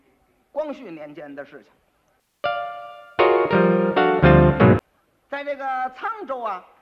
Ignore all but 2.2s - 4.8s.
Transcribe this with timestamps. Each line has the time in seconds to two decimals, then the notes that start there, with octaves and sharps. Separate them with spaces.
2.44 D5 F5
3.19 F4 F#4 G#4 A#4 C#5 D#5
3.51 F3 G3 A#4
3.96 D4 F#4 A4 F5 F#5
4.22 D2 F3 G3 C4 F4 A5
4.60 G#2 B2 F#3 G#3 A#3